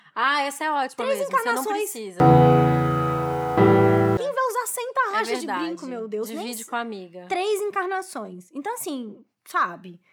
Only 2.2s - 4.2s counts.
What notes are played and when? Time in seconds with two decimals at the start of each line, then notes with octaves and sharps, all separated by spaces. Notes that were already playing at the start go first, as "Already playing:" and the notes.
Already playing: E2 C#3 E3 B3
3.57 A2 E3 G3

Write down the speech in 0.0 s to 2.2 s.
Ah, essa é ótima Três mesmo. Você não encarnações. precisa.